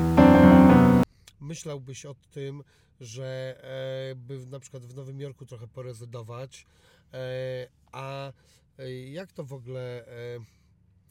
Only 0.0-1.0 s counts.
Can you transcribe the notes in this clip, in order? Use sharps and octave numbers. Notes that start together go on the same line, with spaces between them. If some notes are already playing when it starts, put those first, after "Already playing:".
Already playing: E2
F#2 C4 D4
C4
F#2
C4
C3 B3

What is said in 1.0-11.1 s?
myślałbyś o tym, że e, by na przykład w Nowym Jorku trochę porezydować, e, a e, jak to w ogóle e,